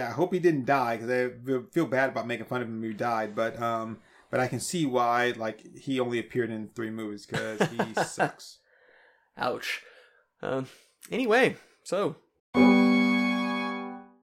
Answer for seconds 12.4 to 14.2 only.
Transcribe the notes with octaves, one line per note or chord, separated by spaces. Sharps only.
G3 B3 G#5 C#6